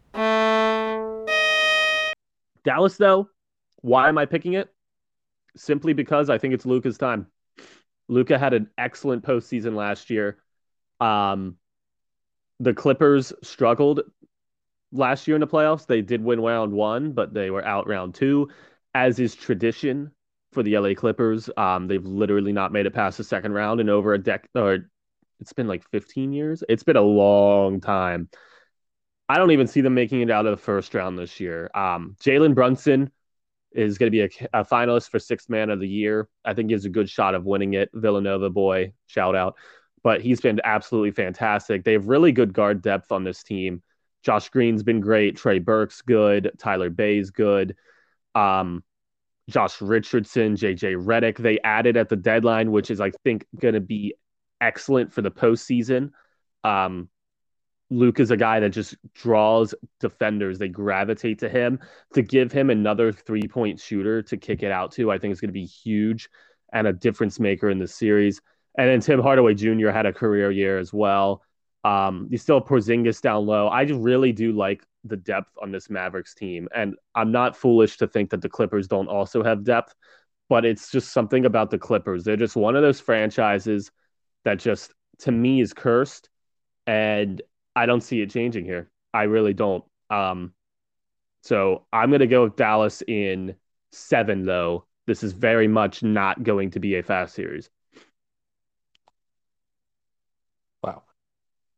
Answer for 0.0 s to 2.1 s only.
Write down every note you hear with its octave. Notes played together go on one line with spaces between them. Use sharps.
A3
D#5